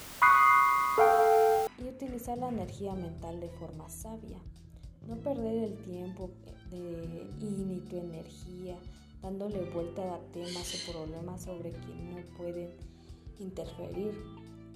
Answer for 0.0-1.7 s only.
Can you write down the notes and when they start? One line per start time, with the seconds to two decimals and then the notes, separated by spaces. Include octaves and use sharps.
0.22 B5 C#6 D#6 F#6 C7
0.98 A4 F5 G5